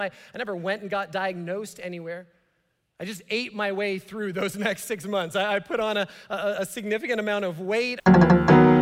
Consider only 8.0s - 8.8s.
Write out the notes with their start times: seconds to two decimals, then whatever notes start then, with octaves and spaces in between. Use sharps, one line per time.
8.06 D#2 F#3
8.14 F3
8.22 E3
8.30 F3
8.48 D#3 E3 F#3 B3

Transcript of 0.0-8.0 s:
I, I never went and got diagnosed anywhere. I just ate my way through those next six months. I, I put on a, a, a, significant amount of weight.